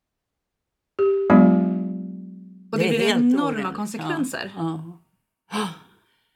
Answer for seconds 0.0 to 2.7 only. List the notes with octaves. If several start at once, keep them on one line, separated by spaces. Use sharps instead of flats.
G4
F#3 G#3 B3 D4 F4 D5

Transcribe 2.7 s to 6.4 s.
Och det, det blir enorma orimligt. konsekvenser. Ja. Ja.